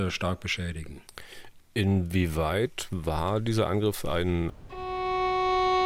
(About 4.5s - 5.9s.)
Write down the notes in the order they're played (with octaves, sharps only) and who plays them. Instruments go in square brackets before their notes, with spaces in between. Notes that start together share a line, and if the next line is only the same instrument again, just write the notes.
[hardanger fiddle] F#4